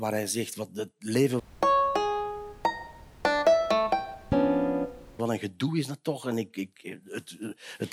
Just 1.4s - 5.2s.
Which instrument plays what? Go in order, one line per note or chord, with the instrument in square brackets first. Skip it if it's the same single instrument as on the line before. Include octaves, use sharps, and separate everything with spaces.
[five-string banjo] C#5
G#4
A#5
D4
E5
A3
G5
[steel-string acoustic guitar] F3 B3 C#4 D4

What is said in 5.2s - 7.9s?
van een gedoe is dat toch en ik, ik, het, het